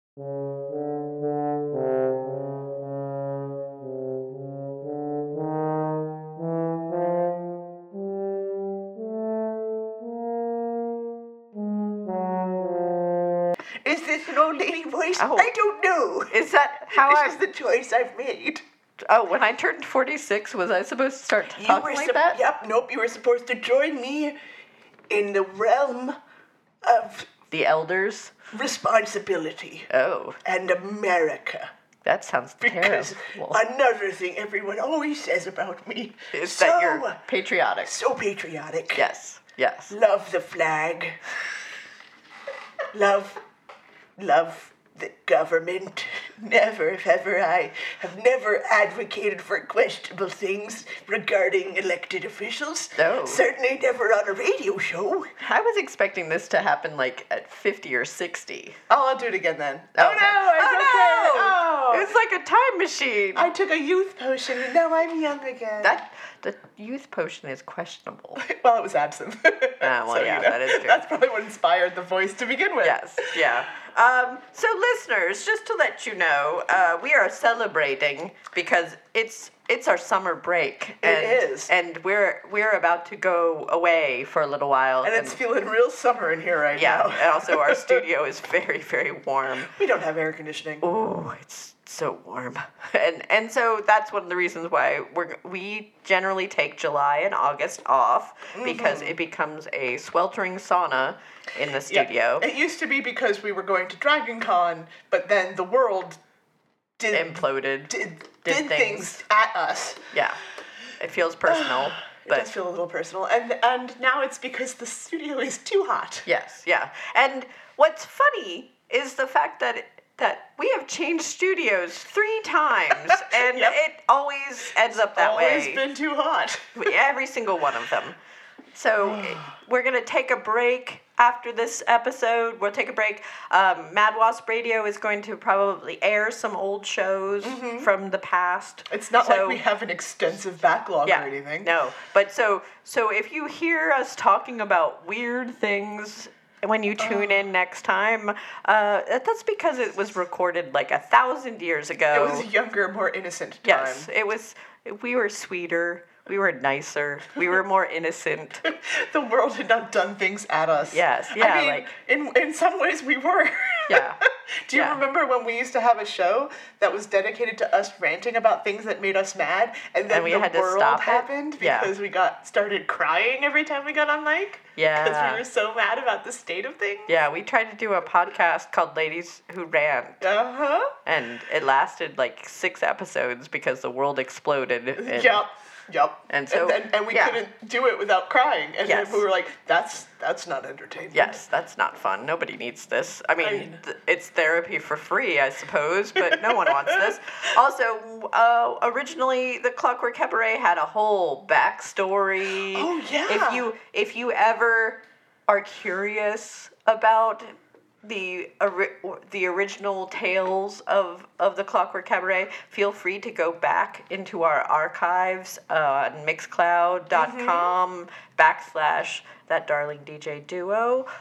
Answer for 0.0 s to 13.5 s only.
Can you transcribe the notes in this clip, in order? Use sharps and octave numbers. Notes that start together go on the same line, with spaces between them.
C#3
D3
D3
C3
C#3
C#3
C3
C#3
D3
D#3
E3
F3
G3
A3
A#3
G#3
F#3
F3